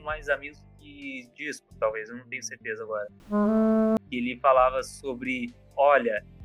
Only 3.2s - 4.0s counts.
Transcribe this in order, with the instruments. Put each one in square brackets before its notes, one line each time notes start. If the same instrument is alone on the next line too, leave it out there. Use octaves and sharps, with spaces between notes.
[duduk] G#3
A3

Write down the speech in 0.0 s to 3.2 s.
mais amigos que disco, talvez, eu não tenho certeza agora.